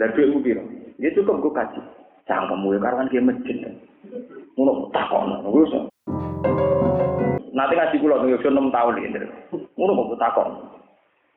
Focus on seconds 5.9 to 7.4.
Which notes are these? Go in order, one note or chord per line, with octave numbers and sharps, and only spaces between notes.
F2 C3 D#3 G3
F2 C3 D#3 G3 C5
C#5
C5
E2 C#3 F#3 C#5
C5
C#3 F#3 B4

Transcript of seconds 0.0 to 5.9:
Lah duitmu piro? Ya cukup gue kaji. Cangkemmu ya karuan gue masjid. Ngono takok. Gus